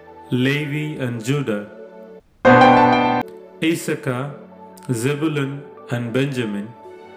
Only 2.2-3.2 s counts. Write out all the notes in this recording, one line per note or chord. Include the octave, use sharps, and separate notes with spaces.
B2 B3 D4 C5
G5
A5
G5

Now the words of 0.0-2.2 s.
Levi, and Judah